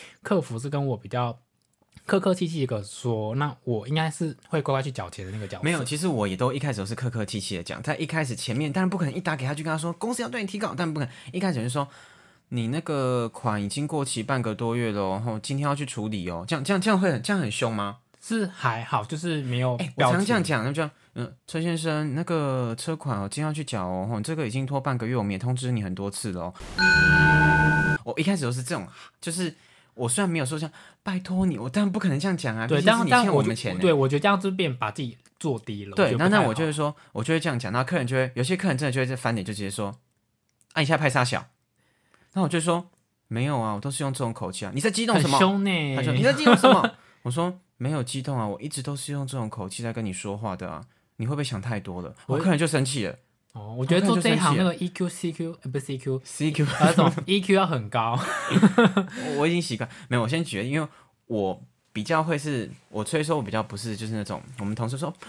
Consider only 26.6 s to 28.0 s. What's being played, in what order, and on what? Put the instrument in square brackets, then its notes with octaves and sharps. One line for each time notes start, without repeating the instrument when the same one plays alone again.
[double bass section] D2 D#3 [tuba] F#3 [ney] A5 [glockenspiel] F#6 G6 D#7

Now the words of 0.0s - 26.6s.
客服是跟我比较客客气气的说，那我应该是会乖乖去缴钱的那个角色。没有，其实我也都一开始都是客客气气的讲，在一开始前面，但是不可能一打给他就跟他说公司要对你提稿，但不可能一开始就说。你那个款已经过期半个多月了，然后今天要去处理哦，这样这样这样会很这样很凶吗？是还好，就是没有。我常这样讲，那就嗯，车先生，那个车款哦，今天要去缴哦，这个已经拖半个月，我们也通知你很多次了。